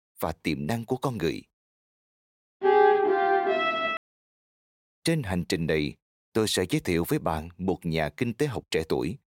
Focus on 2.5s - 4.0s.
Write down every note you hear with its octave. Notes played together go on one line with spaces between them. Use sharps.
G4 G#4
F4 G4
E5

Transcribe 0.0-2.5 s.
và tiềm năng của con người.